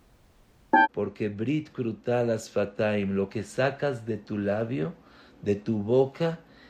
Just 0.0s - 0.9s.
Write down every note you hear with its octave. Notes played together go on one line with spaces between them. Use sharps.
D#4 G5